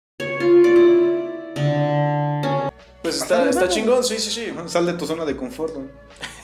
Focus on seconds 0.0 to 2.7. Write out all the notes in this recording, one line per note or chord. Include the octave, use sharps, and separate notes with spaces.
C#5
F4
D5
E4
D3
C#4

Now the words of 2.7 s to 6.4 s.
Pues está, chingón, sí, sí, sí. sal de tu zona de confort, güey.